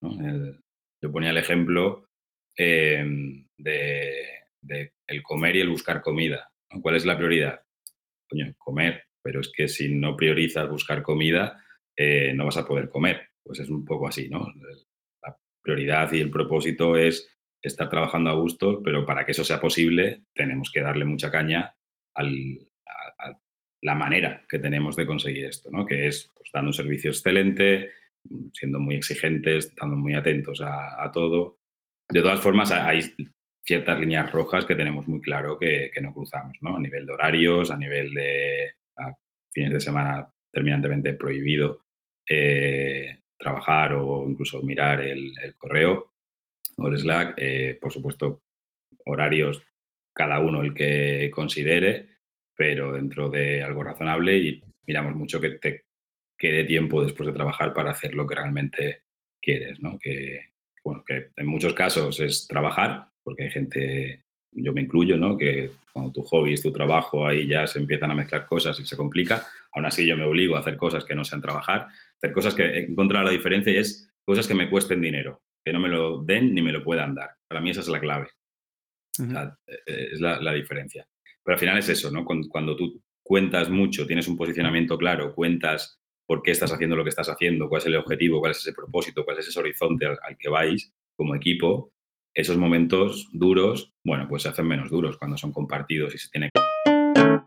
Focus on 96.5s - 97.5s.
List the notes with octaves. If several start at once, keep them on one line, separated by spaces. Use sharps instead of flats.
D#5
D4
D#3 A3 C#4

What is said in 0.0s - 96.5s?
yo ponía el ejemplo eh, de de el comer y el buscar comida. ¿Cuál es la prioridad? Coño, comer, pero es que si no priorizas buscar comida, eh, no vas a poder comer. Pues es un poco así, ¿no? La prioridad y el propósito es estar trabajando a gusto, pero para que eso sea posible tenemos que darle mucha caña al, a, la manera que tenemos de conseguir esto, ¿no? Que es pues, dando un servicio excelente, siendo muy exigentes, estando muy atentos a, a todo. De todas formas, hay ciertas líneas rojas que tenemos muy claro que, no cruzamos, ¿no? A nivel de horarios, a nivel de fines de semana terminantemente prohibido eh, trabajar o incluso mirar el, correo o el Slack. Eh, por supuesto, horarios cada uno el que considere, pero dentro de algo razonable y miramos mucho que te quede tiempo después de trabajar para hacer lo que realmente quieres, ¿no? Que, bueno, que en muchos casos es trabajar, porque hay gente, yo me incluyo, ¿no? Que cuando tu hobby es tu trabajo, ahí ya se empiezan a mezclar cosas y se complica. Aún así yo me obligo a hacer cosas que no sean trabajar, hacer cosas que he encontrado la diferencia y es cosas que me cuesten dinero, que no me lo den ni me lo puedan dar. Para mí esa es la clave. Eh, es la, diferencia. Pero al final es eso, ¿no? Cuando, tú cuentas mucho, tienes un posicionamiento claro, cuentas por qué estás haciendo lo que estás haciendo, cuál es el objetivo, cuál es ese propósito, cuál es ese horizonte al que vais como equipo, esos momentos duros, bueno, pues se hacen menos duros cuando son compartidos y se tiene